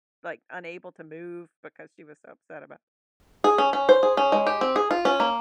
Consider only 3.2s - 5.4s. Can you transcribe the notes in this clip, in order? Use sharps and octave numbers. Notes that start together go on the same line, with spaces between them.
G#4
C#4
C#4
C5
G#4
C#4
G#3
G4
C4
G#4
F4
C#4
A#3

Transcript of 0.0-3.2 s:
like unable to move because she was so upset about